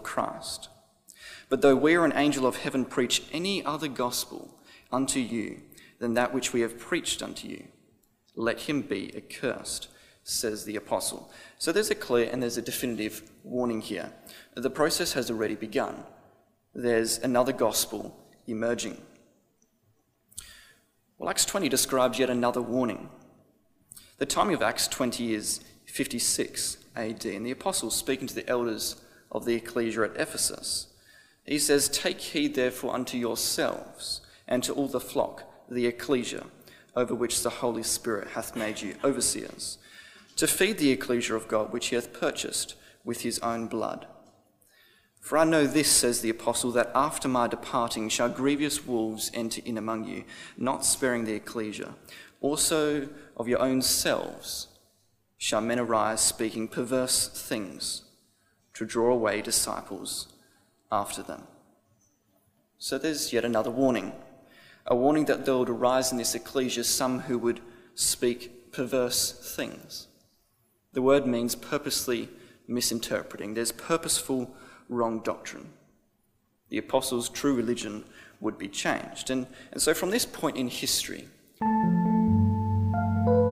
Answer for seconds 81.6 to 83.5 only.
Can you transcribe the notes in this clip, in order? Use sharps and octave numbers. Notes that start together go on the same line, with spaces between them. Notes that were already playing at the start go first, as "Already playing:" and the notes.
A3 A5
F3
A3
G2
G2
G2
G2 F5
A3
B4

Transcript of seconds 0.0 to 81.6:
Christ. But though we or an angel of heaven preach any other gospel unto you than that which we have preached unto you, let him be accursed, says the apostle. So there's a clear and there's a definitive warning here. The process has already begun. There's another gospel emerging. Well, Acts 20 describes yet another warning. The timing of Acts 20 is 56 AD, and the apostles speaking to the elders of the ecclesia at Ephesus he says, Take heed therefore unto yourselves and to all the flock, the ecclesia, over which the Holy Spirit hath made you overseers, to feed the ecclesia of God which he hath purchased with his own blood. For I know this, says the apostle, that after my departing shall grievous wolves enter in among you, not sparing the ecclesia. Also of your own selves shall men arise speaking perverse things to draw away disciples after them. So there's yet another warning a warning that there would arise in this ecclesia some who would speak perverse things. The word means purposely misinterpreting, there's purposeful wrong doctrine. The apostles' true religion would be changed. And, and so from this point in history,